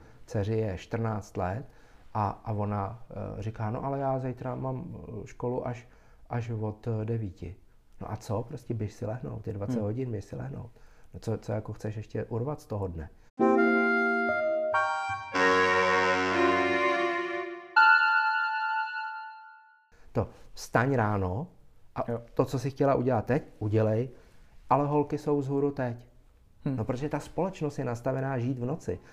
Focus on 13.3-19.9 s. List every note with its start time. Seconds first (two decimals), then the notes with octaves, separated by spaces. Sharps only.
13.39 A#3 C4 E4 G4
13.57 F5
14.29 D#5
14.74 G5 A#5 C#6 F6 G6
15.35 F#2 A#4 C#5
16.30 F4 F#4 D5
17.76 A5 F6 F#6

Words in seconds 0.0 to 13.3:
dceři je 14 let a, a ona uh, říká, no ale já zítra mám eh, školu až, až od 9. No a co? Prostě běž si lehnout, je 20 hmm. hodin, běž si lehnout. No co, co jako chceš ještě urvat z toho dne?